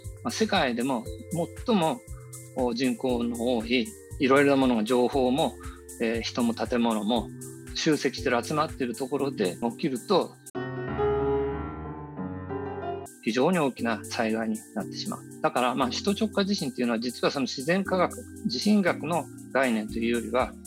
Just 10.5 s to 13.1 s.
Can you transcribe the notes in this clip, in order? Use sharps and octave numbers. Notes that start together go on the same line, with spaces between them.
C3 F#4
F#4
D2
G#4
C#3
D#2
D3
F#2
C#3 G4
G4
F4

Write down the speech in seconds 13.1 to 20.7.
非常に大きな災害になってしまう。だから、まあ、首都直下地震っていうのは実はその自然科学、地震学の概念というよりは、